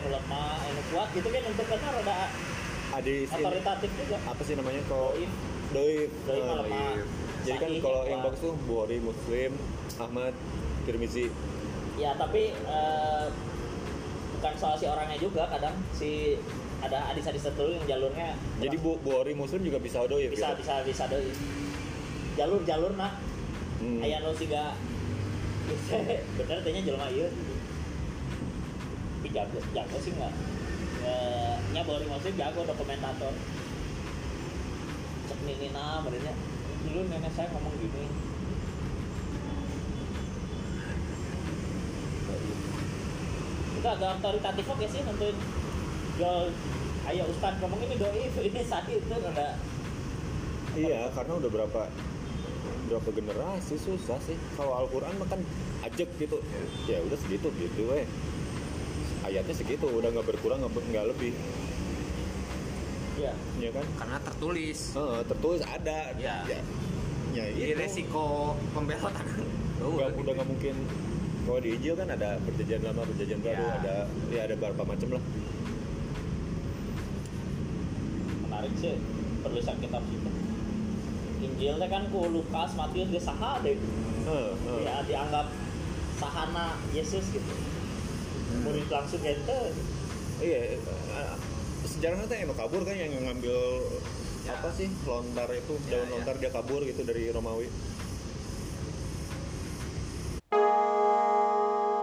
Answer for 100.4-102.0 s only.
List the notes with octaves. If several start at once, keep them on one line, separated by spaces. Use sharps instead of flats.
G#3 A#3 G#4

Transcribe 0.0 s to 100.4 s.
ayat kuat gitu kan untuk kan ada istilah otoritatif juga. Apa sih namanya? Doib. doib Doib Eh, mah lemah. Jadi kan kalau yang bagus tuh Bukhari Muslim Ahmad Tirmizi. Ya tapi eh, bukan soal si orangnya juga kadang si ada hadis-hadis tertentu yang jalurnya jadi Bu Bukhari Muslim juga bisa doib bisa gitu? bisa bisa doi jalur-jalur nah Hmm. aya nu siga bener tanya jelema ieu. Tapi jago jago sih nggak Eh, nya Boring Muslim jago dokumentator. Cek nina benernya dulu nenek saya ngomong gini. Itu agak otoritatif oke sih nentuin. Jual ayo Ustad ngomong ini doi ini sakit itu ada iya karena udah berapa berapa generasi susah sih. Kalau Al-Quran mah kan ajek gitu. Ya udah segitu gitu weh. Ayatnya segitu udah nggak berkurang nggak ber- nggak lebih ya ya kan? Karena tertulis. Eh, tertulis ada. Ya. ya, ya jadi itu. resiko pembelotan. Oh, nggak udah nggak mungkin. Kalau di Injil kan ada perjanjian lama perjanjian baru Ya. ada ya ada beberapa macam lah. Menarik sih penulisan kitab itu. Injil teh kan ku Lukas Matius dia saha deh. Eh, eh. ya dianggap sahana Yesus gitu. Murid langsung gitu iya eh, sejarahnya tuh yang kabur kan yang ngambil Ya. apa sih lontar itu Ya, daun ya. lontar dia kabur gitu dari Romawi